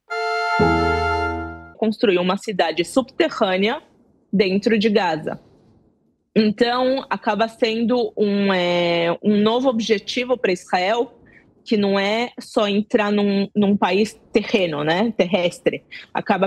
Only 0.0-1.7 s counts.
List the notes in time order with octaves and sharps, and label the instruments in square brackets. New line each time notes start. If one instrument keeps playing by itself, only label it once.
[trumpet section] A4 [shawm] F5
[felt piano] E2 G#4 G#5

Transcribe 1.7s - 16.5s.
construir uma cidade subterrânea dentro de Gaza. Então, acaba sendo um, é, um novo objetivo para Israel, que não é só entrar num, num, país terreno, né, terrestre. Acaba